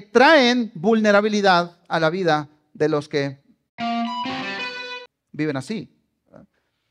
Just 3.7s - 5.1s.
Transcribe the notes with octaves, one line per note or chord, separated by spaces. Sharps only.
A#3
B5
C4 F#4
G3
B4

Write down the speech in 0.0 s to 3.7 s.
traen vulnerabilidad a la vida de los que